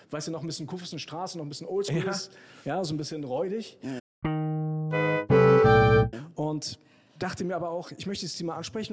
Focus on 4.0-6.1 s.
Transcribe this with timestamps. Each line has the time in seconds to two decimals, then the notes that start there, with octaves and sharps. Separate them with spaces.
4.25 D#3
4.92 G#2 D#4 B4
5.30 C3 F#3 C4 C#4 G4 A4 B4
5.64 B1 A2 D5 G5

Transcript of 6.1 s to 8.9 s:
Und dachte mir aber auch, ich möchte das Thema ansprechen.